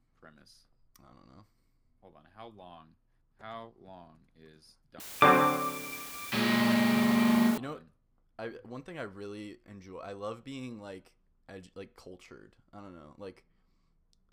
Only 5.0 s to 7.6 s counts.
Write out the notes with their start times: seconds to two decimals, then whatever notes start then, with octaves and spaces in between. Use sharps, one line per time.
5.22 D3 F#3 C4 D6
6.33 A#2 G#3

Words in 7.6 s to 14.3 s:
You know- I one thing I really enjoy. I love being like edu- like cultured. I don't know, like